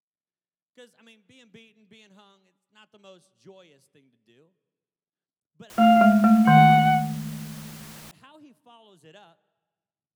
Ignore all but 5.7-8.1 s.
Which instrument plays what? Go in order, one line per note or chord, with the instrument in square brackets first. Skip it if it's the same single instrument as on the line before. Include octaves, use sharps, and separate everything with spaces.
[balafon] A3 [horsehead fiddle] F5
[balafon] G#3
A3
[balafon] D#3 [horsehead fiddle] F#5